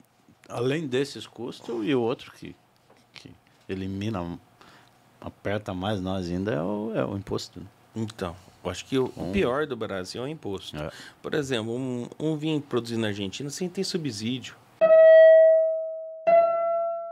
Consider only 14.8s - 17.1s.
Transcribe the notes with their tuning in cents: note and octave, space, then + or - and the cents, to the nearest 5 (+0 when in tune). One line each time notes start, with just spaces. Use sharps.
E5 -40
E5 +40